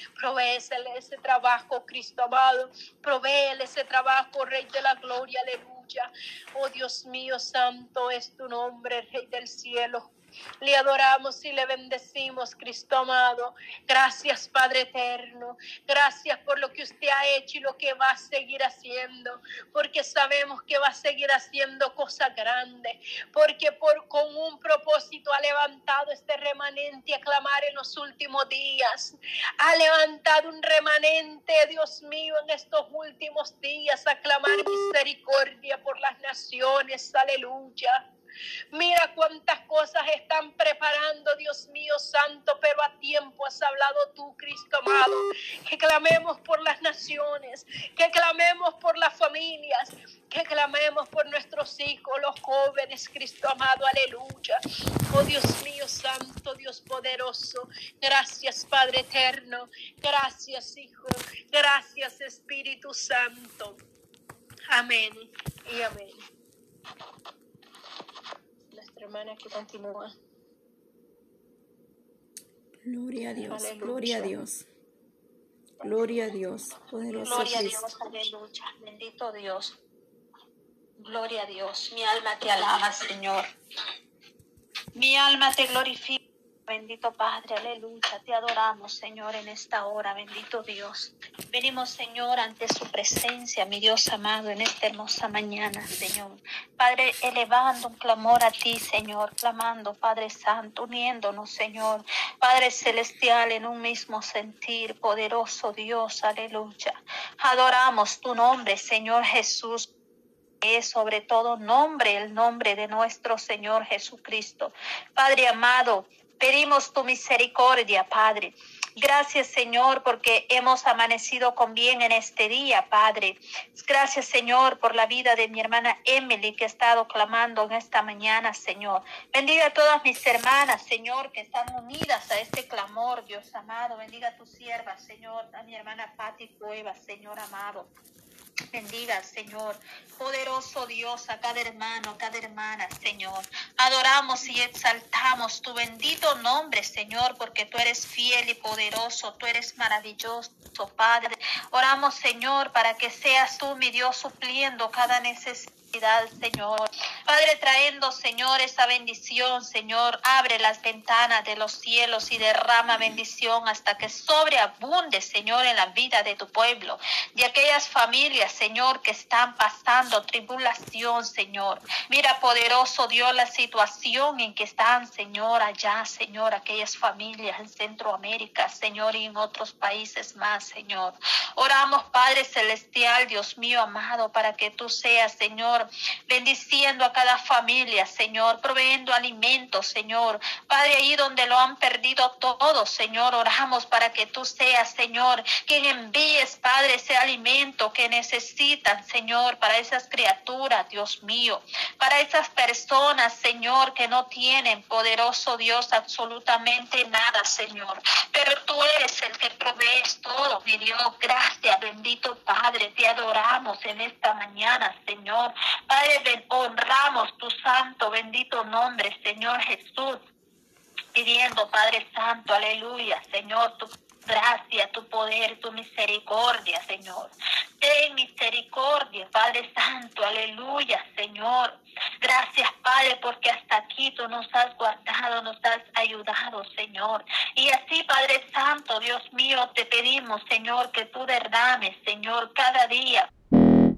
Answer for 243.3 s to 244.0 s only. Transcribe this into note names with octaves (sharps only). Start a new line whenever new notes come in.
E1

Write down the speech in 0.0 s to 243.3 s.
Provéesele ese trabajo, Cristo amado. Provéele ese trabajo, Rey de la gloria, aleluya. Oh Dios mío, santo es tu nombre, Rey del cielo. Le adoramos y le bendecimos, Cristo amado. Gracias, Padre eterno. Gracias por lo que usted ha hecho y lo que va a seguir haciendo. Porque sabemos que va a seguir haciendo cosas grandes. Porque por, con un propósito ha levantado este remanente a clamar en los últimos días. Ha levantado un remanente, Dios mío, en estos últimos días a clamar misericordia por las naciones. Aleluya. Mira cuántas cosas están preparando, Dios mío santo, pero a tiempo has hablado tú, Cristo amado. Que clamemos por las naciones, que clamemos por las familias, que clamemos por nuestros hijos, los jóvenes, Cristo amado, aleluya. Oh Dios mío santo, Dios poderoso, gracias Padre eterno, gracias Hijo, gracias Espíritu Santo. Amén y amén. Nuestra hermana que continúa. Gloria a Dios, gloria a Dios. Gloria a Dios, poderoso Gloria a Dios, aleluya. Bendito Dios. Gloria a Dios. Mi alma te alaba, Señor. Mi alma te glorifica. Bendito Padre, aleluya. Te adoramos, Señor, en esta hora. Bendito Dios. Venimos, Señor, ante su presencia, mi Dios amado, en esta hermosa mañana, Señor. Padre, elevando un clamor a ti, Señor, clamando, Padre Santo, uniéndonos, Señor. Padre Celestial, en un mismo sentir, poderoso Dios, aleluya. Adoramos tu nombre, Señor Jesús es sobre todo nombre, el nombre de nuestro Señor Jesucristo. Padre amado, Pedimos tu misericordia, Padre. Gracias, Señor, porque hemos amanecido con bien en este día, Padre. Gracias, Señor, por la vida de mi hermana Emily que ha estado clamando en esta mañana, Señor. Bendiga a todas mis hermanas, Señor, que están unidas a este clamor, Dios amado. Bendiga a tu sierva, Señor, a mi hermana Patti Cuevas, Señor amado. Bendiga, Señor, poderoso Dios, a cada hermano, cada hermana, Señor. Adoramos y exaltamos tu bendito nombre, Señor, porque tú eres fiel y poderoso, tú eres maravilloso, Padre. Oramos, Señor, para que seas tú, mi Dios, supliendo cada necesidad Señor. Padre, trayendo, Señor, esa bendición, Señor, abre las ventanas de los cielos y derrama bendición hasta que sobreabunde, Señor, en la vida de tu pueblo, de aquellas familias, Señor, que están pasando tribulación, Señor. Mira, poderoso Dios, la situación en que están, Señor, allá, Señor, aquellas familias en Centroamérica, Señor, y en otros países más, Señor. Oramos, Padre Celestial, Dios mío amado, para que tú seas, Señor, bendiciendo a cada familia, Señor, proveyendo alimentos, Señor. Padre, ahí donde lo han perdido todo, Señor, oramos para que tú seas, Señor, quien envíes, Padre, ese alimento que necesitan, Señor, para esas criaturas, Dios mío, para esas personas, Señor, que no tienen, poderoso Dios, absolutamente nada, Señor. Pero tú eres el que provees todo, mi Dios. Gracias, bendito Padre, te adoramos en esta mañana, Señor. Padre, honramos tu santo, bendito nombre, Señor Jesús, pidiendo, Padre Santo, aleluya, Señor, tu gracia, tu poder, tu misericordia, Señor. Ten misericordia, Padre Santo, aleluya, Señor. Gracias, Padre, porque hasta aquí tú nos has guardado, nos has ayudado, Señor. Y así, Padre Santo, Dios mío, te pedimos, Señor, que tú derrames, Señor, cada día,